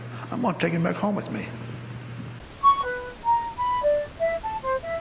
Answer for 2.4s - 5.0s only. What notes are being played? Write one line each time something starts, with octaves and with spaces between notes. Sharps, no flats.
C#6
B4
A#5
B5
D5
E5
A5
C5
E5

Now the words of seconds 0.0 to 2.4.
I'm going to take him back home with me.